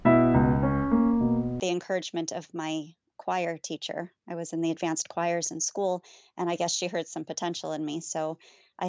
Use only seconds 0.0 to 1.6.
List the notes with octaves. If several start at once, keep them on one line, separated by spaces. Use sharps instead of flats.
B2 E4 E5
C#2
C#4
A#3
B2